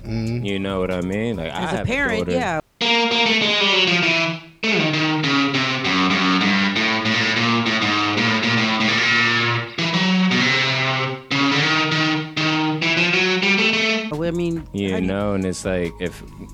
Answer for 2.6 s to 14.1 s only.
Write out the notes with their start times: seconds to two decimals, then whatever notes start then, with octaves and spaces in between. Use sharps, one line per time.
2.81 A#3
3.12 A#3
3.26 A3
3.42 G#3
3.60 G3
3.73 F#3
3.87 F3
4.03 E3
4.64 A3
4.78 D#3
4.93 D#3
5.24 C#3
5.54 C3
5.85 F#2
6.10 G2
6.15 F#2
6.41 G#2
6.45 G2
6.76 A2
7.05 A2
7.14 A#2
7.21 A2
7.36 A#2
7.66 A2
7.82 G#2
8.17 A#2
8.27 A2
8.43 A#2
8.57 A2
8.80 A2
8.88 A#2
8.98 B2
9.03 A#2
9.79 E3
9.94 F#3
10.31 B2
10.40 C3
11.31 C#3
11.51 D3
11.61 D#3
11.92 D#3
12.37 D#3
12.82 E3
12.97 F3
13.13 F#3
13.43 G3
13.59 A3
13.73 A3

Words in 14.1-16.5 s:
I mean, You do know, and it's like if